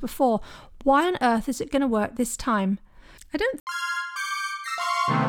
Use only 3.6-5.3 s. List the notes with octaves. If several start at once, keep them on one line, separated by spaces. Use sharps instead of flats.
C6 F6 G#6
D6 G6 C#7
E6 A#6 C7
F5 C6 C#6
C3 D#3 A3 B3 C4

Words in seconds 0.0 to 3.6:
before, why on earth is it going to work this time? I don't